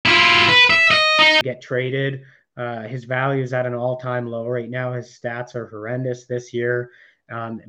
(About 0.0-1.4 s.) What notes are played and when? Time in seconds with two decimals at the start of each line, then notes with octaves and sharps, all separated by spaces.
0.06 E4 F4
0.49 B4
0.70 E5
0.91 D#5
1.19 D#4